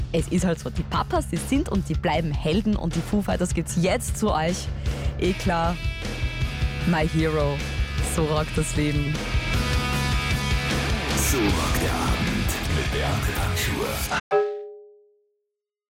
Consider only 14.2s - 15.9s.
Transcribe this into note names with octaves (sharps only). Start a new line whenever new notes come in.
G#4 D5 G5